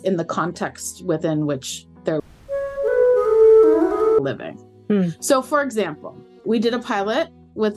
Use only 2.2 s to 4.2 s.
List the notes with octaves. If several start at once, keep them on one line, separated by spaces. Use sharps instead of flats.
C#5
A4
B4
G#4
A4
D#4
E4
F#4
G#4
A4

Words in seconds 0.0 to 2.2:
in the context within which they're